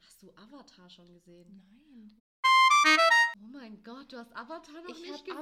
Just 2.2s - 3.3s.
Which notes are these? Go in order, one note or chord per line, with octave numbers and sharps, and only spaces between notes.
C6
D6
D#4
E5
A#5